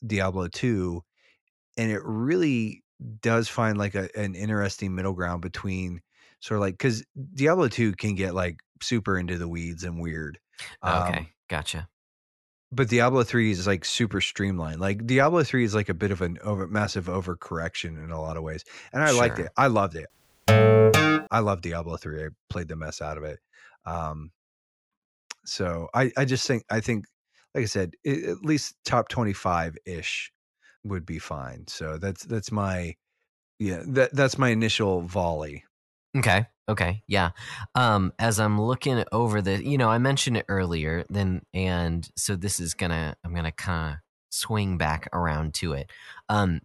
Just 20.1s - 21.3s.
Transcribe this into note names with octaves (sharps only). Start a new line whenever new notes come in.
A2
D#3